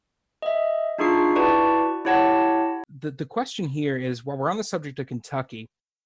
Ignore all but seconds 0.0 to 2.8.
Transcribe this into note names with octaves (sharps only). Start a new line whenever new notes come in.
D#5 E5
D4 D#4 F4 G#4 C#6 C7
E4 F#4 B4 D5 A5 C#6
E4 G4 C#5 F#5 A5 A#6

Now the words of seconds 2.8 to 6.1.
the the question here is, while we're on the subject of Kentucky,